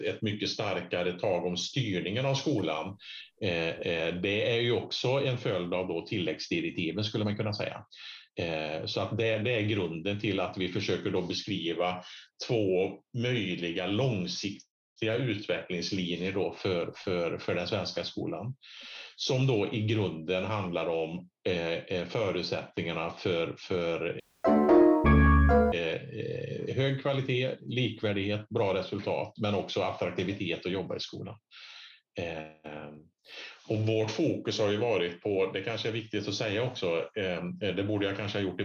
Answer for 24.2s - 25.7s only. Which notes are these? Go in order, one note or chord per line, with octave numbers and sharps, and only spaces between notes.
A3 D4 F#4 C5 E5
D#4 F4 A#4 C#5 D#5 E5
D2 A3 C#4 C#6 D6 G#6
A3 B4 F5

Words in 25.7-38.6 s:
eh, hög kvalitet, likvärdighet, bra resultat men också attraktivitet att jobba i skolan. Och vårt fokus har ju varit på, det kanske är viktigt att säga också, det borde jag kanske ha gjort i